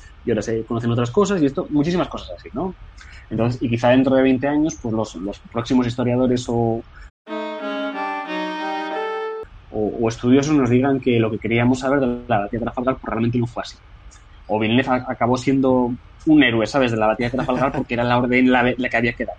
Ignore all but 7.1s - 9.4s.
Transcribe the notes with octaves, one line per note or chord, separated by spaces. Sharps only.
A3 D#4
G#3 C#4
G3 D4
F#3 D#4
G3
A4